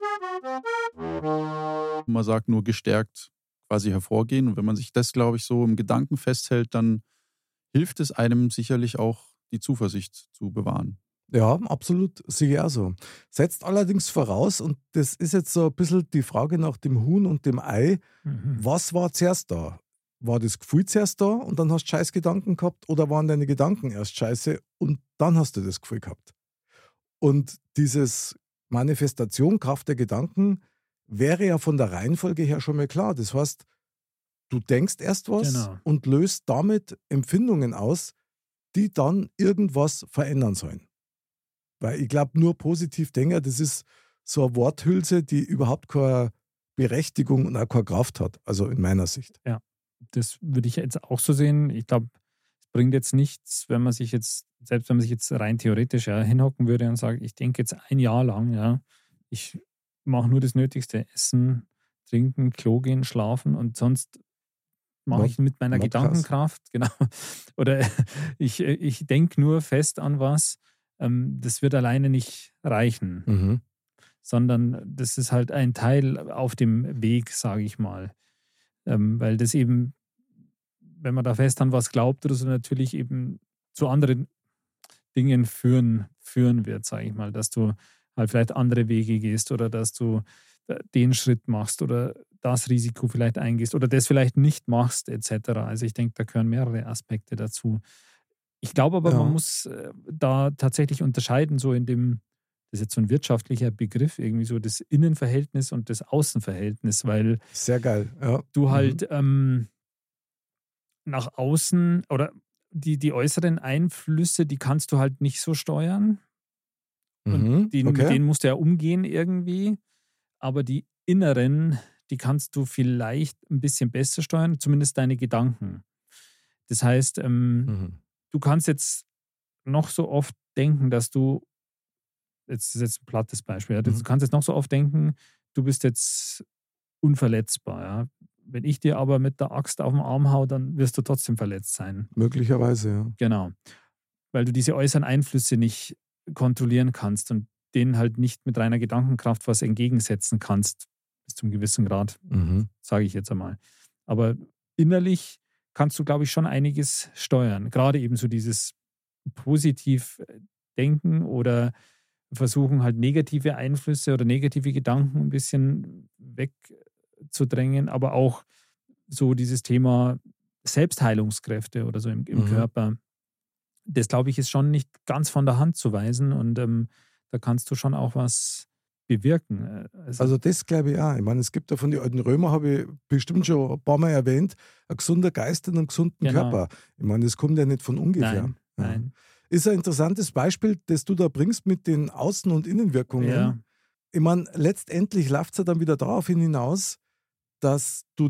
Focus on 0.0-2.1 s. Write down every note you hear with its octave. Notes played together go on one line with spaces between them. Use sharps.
G#4
F#4
C4
A#4
E2
D#3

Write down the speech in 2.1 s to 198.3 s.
immer sagt, nur gestärkt quasi hervorgehen. Und wenn man sich das, glaube ich, so im Gedanken festhält, dann hilft es einem sicherlich auch, die Zuversicht zu bewahren. Ja, absolut, sehe ich auch so. Setzt allerdings voraus, und das ist jetzt so ein bisschen die Frage nach dem Huhn und dem Ei, Mhm. was war zuerst da? War das Gefühl zuerst da und dann hast du scheiß Gedanken gehabt oder waren deine Gedanken erst scheiße und dann hast du das Gefühl gehabt? Und dieses Manifestation Kraft der Gedanken wäre ja von der Reihenfolge her schon mal klar. Das heißt, du denkst erst was Genau. und löst damit Empfindungen aus, die dann irgendwas verändern sollen. Weil ich glaube, nur positiv denken, das ist so eine Worthülse, die überhaupt keine Berechtigung und auch keine Kraft hat. Also in meiner Sicht. das würde ich jetzt auch so sehen. Ich glaube, es bringt jetzt nichts, wenn man sich jetzt, selbst wenn man sich jetzt rein theoretisch ja, hinhocken würde und sagt, ich denke jetzt ein Jahr lang, ja, ich mache nur das Nötigste, essen, trinken, Klo gehen, schlafen und sonst mache ich mit meiner. Gedankenkraft, genau. Oder ich, ich denke nur fest an was. Ähm, das wird alleine nicht reichen Mhm. sondern das ist halt ein Teil auf dem Weg, sage ich mal. Ähm, weil das eben, wenn man da fest an was glaubt so, natürlich eben zu anderen Dingen führen, führen wird, sage ich mal, dass du halt vielleicht andere Wege gehst oder dass du den Schritt machst oder das Risiko vielleicht eingehst oder das vielleicht nicht machst, etc. Also ich denke, da gehören mehrere Aspekte dazu. Ich glaube aber, Ja. man muss äh, da tatsächlich unterscheiden, so in dem, das ist jetzt so ein wirtschaftlicher Begriff, irgendwie so das Innenverhältnis und das Außenverhältnis, weil Sehr geil. Ja. du halt ähm, nach außen oder die, die äußeren Einflüsse, die kannst du halt nicht so steuern. Mhm. Die, okay. Mit denen musst du ja umgehen irgendwie. Aber die inneren, die kannst du vielleicht ein bisschen besser steuern, zumindest deine Gedanken. Das heißt, ähm, Mhm. Du kannst jetzt noch so oft denken, dass du, jetzt ist jetzt ein plattes Beispiel, ja, du Mhm. kannst jetzt noch so oft denken, du bist jetzt unverletzbar. Ja. Wenn ich dir aber mit der Axt auf den Arm hau, dann wirst du trotzdem verletzt sein. Möglicherweise, ja. Genau. Weil du diese äußeren Einflüsse nicht kontrollieren kannst und denen halt nicht mit reiner Gedankenkraft was entgegensetzen kannst, bis zum gewissen Grad Mhm. sage ich jetzt einmal. Aber innerlich kannst du, glaube ich, schon einiges steuern. Gerade eben so dieses positiv denken oder versuchen halt negative Einflüsse oder negative Gedanken ein bisschen wegzudrängen, aber auch so dieses Thema Selbstheilungskräfte oder so im, im Mhm. Körper. Das, glaube ich, ist schon nicht ganz von der Hand zu weisen und ähm, da kannst du schon auch was bewirken. Äh, Also das glaube ich auch. Ich meine, es gibt ja von den alten Römer, habe ich bestimmt schon ein paar Mal erwähnt, ein gesunder Geist und einen gesunden Genau. Körper. Ich meine, das kommt ja nicht von ungefähr. nein, Ja. nein. Ist ein interessantes Beispiel, das du da bringst mit den Außen- und Innenwirkungen. Ja. Ich meine, letztendlich läuft es ja dann wieder darauf hinaus, dass du